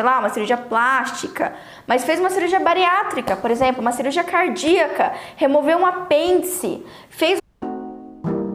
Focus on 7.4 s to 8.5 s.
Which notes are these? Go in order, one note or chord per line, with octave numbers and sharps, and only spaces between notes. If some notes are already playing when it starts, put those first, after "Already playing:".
A3 C4 D#4 F#4
E3 G3 A#3 D#4